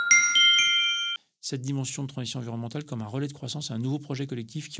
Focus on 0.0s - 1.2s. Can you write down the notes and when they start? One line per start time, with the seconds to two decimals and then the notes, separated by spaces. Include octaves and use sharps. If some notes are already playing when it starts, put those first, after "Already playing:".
Already playing: F6
0.11 C7
0.35 G7
0.59 D7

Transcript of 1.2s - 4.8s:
cette dimension de transition environnementale comme un relais de croissance, un nouveau projet collectif qui